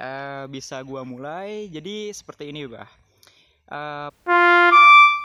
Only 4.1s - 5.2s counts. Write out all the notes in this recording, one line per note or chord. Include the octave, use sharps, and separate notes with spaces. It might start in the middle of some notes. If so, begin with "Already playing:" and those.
F4
D6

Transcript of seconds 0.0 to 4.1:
eh, bisa gua mulai. Jadi seperti ini, Bah. Eh,